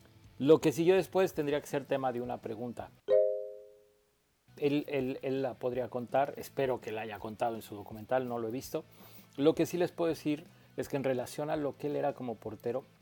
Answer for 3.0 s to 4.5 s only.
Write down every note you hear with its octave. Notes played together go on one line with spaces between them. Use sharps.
G#4 C5 D#5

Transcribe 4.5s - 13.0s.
Él, él, la podría contar, espero que la haya contado en su documental, no lo he visto. Lo que sí les puedo decir es que en relación a lo que él era como portero,